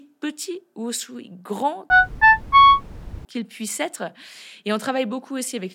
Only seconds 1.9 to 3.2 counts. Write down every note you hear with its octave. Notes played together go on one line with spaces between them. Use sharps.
F#5
A5
C#6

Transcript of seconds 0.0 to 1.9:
petit ou aussi grand